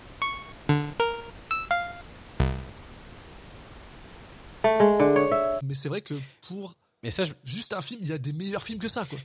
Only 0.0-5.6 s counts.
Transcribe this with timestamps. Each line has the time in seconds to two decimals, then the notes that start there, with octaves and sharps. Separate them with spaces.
0.22 C#6
0.69 D3
1.00 A#4
1.51 E6
1.71 F5
2.40 C2
4.64 A3
4.80 G#3
5.00 D3
5.16 C#5
5.31 E5